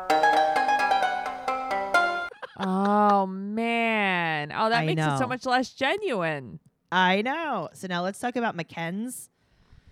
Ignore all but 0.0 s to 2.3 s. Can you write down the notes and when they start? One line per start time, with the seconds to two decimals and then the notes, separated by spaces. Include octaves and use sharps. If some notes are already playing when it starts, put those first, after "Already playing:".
Already playing: F#3
0.10 D#3 G5
0.23 G#5
0.33 D#3 G5
0.56 C4 G#5
0.68 G#5
0.79 G3 G#5
0.91 G5
1.02 C4 F#5
1.26 C4
1.48 C4
1.71 G3
1.94 F4 F5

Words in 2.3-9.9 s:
oh man. Oh, that I makes it so much less genuine. I know. So now let's talk about McKenz